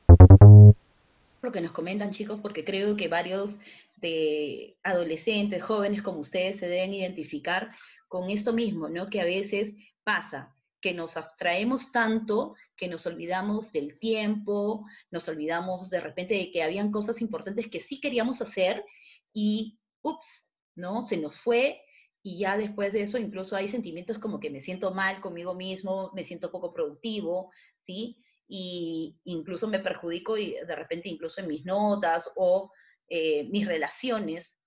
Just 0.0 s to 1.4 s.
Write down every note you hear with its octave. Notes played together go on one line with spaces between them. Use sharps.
F2
F#2
G2
G#2